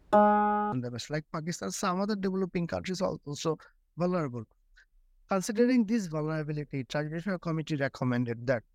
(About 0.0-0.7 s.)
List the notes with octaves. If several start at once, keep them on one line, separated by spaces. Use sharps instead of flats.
G#3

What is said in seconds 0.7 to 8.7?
and damage. Like Pakistan, some other developing countries are also vulnerable. Considering this vulnerability, Transitional Committee recommended that